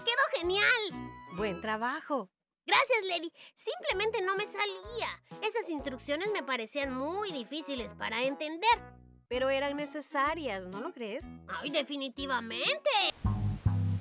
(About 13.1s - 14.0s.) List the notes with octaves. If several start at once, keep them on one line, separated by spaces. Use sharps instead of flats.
G1 G#2 D3 G3
G2 E3 B3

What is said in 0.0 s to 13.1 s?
¡Quedó genial! Buen trabajo. Gracias, Lady. Simplemente no me salía. Esas instrucciones me parecían muy difíciles para entender. Pero eran necesarias, ¿no lo crees? ¡Ay, definitivamente!